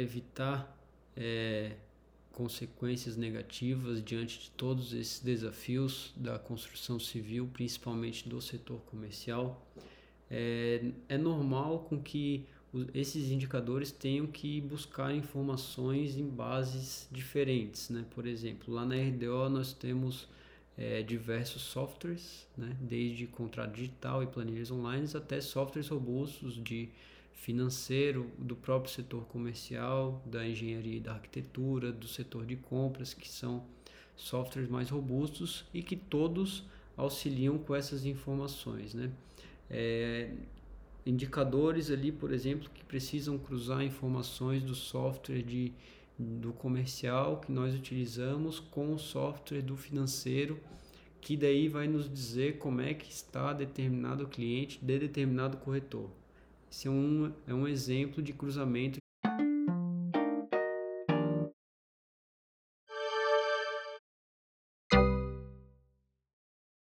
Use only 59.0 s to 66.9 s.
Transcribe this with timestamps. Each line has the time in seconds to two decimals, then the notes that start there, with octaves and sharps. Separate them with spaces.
59.25 A3 F#5
59.39 D4
59.68 F3
60.14 A3 D4 D#4 A#4 F5 G5
60.53 F#4 A#4 D#5
61.09 D#2 F3 D4 A#4 D5 G#5
62.86 A4 D5 G6
64.90 C2 C3 G3 B4 D#6 C7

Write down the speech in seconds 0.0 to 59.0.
evitar é, consequências negativas diante de todos esses desafios da construção civil, principalmente do setor comercial, é, é normal com que esses indicadores tenham que buscar informações em bases diferentes, né? Por exemplo, lá na RDO nós temos é, diversos softwares, né? desde contrato digital e planilhas online até softwares robustos de financeiro, do próprio setor comercial, da engenharia e da arquitetura, do setor de compras, que são softwares mais robustos e que todos auxiliam com essas informações, né? É, indicadores ali, por exemplo, que precisam cruzar informações do software de, do comercial que nós utilizamos com o software do financeiro, que daí vai nos dizer como é que está determinado cliente de determinado corretor. Esse é um, é um exemplo de cruzamento